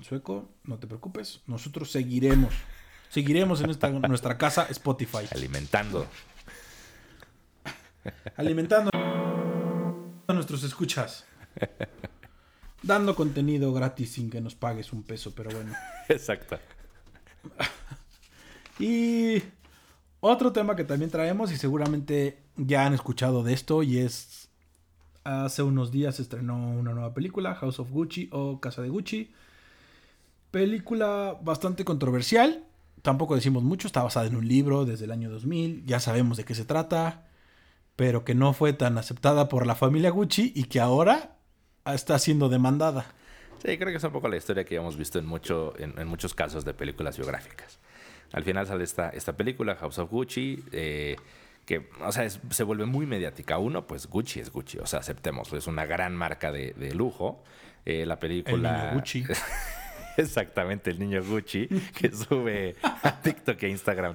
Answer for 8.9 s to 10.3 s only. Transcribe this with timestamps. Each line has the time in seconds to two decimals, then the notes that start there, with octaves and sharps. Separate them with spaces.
8.94 E3 F3 A3 B3 B4 C#5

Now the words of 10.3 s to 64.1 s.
a nuestros escuchas. Dando contenido gratis sin que nos pagues un peso, pero bueno. Exacto. Y otro tema que también traemos y seguramente ya han escuchado de esto y es hace unos días se estrenó una nueva película, House of Gucci o Casa de Gucci. Película bastante controversial tampoco decimos mucho, está basada en un libro desde el año 2000, ya sabemos de qué se trata, pero que no fue tan aceptada por la familia Gucci y que ahora está siendo demandada. Sí, creo que es un poco la historia que hemos visto en, mucho, en, muchos casos de películas biográficas. Al final sale esta, esta película, House of Gucci, eh, que, o sea, se vuelve muy mediática. Uno, pues Gucci es Gucci, o sea, aceptemos, es una gran marca de, lujo. Eh, la película... Gucci. Exactamente, el niño Gucci que sube a TikTok e Instagram